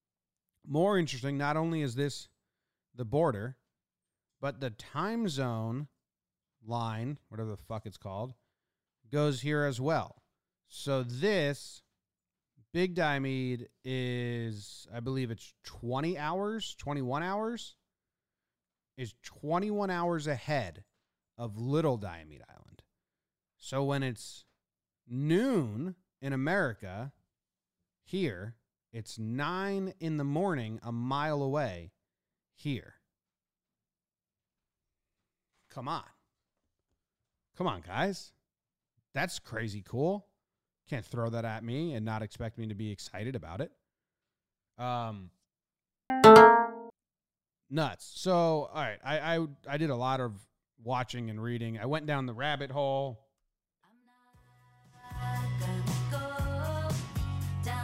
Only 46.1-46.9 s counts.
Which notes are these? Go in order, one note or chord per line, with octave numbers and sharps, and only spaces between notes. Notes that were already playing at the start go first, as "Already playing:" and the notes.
Already playing: C4
A3
A#3